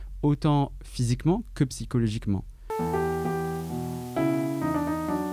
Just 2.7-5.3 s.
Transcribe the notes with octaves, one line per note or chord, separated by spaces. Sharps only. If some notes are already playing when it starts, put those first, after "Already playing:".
Already playing: A4
E2
G4
E2 G4
B2
C#3 E4
E2 D#4
D4
D#4
F#3 D4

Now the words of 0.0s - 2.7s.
autant physiquement que psychologiquement.